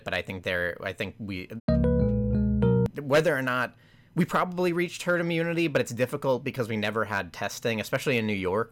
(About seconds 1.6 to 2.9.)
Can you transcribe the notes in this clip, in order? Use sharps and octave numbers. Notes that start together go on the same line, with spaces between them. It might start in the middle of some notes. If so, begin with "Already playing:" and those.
C#2 C#3 F3 A#3 D#5
B4
B1 A#2 G#3
C#2 B2 G#3
B2 F#3 A#4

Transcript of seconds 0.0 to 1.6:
But I think there, I think we